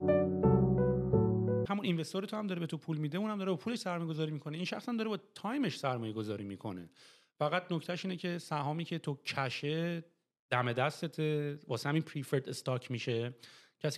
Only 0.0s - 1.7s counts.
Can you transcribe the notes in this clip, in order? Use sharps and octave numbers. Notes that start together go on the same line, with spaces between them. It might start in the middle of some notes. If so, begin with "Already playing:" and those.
Already playing: F#2 D3 F#3
D5
C2 C3 F#3 A4
B4
A2 F#3 A4
B4